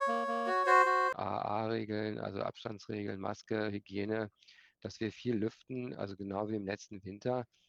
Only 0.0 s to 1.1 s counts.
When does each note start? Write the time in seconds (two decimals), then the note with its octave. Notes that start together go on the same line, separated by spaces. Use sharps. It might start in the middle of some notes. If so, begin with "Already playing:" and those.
Already playing: C#5
0.08 A#3
0.27 A#3
0.47 F#4
0.66 F#4 C5
0.86 F#4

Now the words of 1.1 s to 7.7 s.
AA-Regeln, also Abstandsregeln, Maske, Hygiene dass wir viel lüften, also genau wie im letzten Winter.